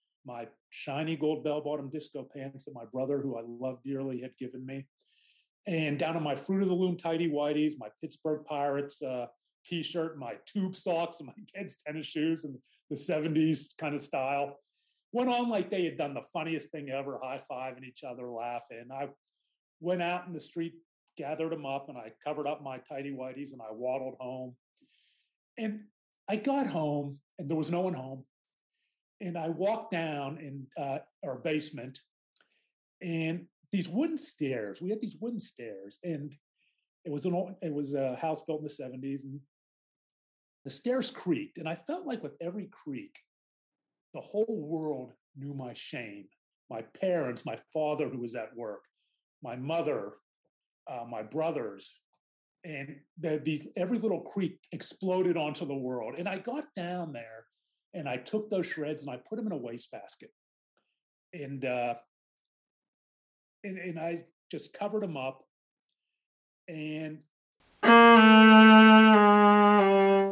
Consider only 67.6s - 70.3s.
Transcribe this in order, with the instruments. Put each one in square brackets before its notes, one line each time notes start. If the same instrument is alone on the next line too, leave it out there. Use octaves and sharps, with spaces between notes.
[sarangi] A#3
A3
G#3
G3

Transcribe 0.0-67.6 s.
My shiny gold bell bottom disco pants that my brother, who I love dearly, had given me. And down on my Fruit of the Loom tidy whities, my Pittsburgh Pirates uh, t-shirt, my tube socks, and my kids' tennis shoes, and the '70s kind of style. Went on like they had done the funniest thing ever, high-fiving each other, laughing. I went out in the street, gathered them up, and I covered up my tidy whities, and I waddled home. And I got home and there was no one home. And I walked down in uh, our basement and these wooden stairs, we had these wooden stairs and it was an old, it was a house built in the 70s and the stairs creaked. And I felt like with every creak, the whole world knew my shame. My parents, my father who was at work, my mother, uh, my brothers, and the, these every little creak exploded onto the world. And I got down there and I took those shreds and I put them in a wastebasket. And uh, and, and I just covered them up and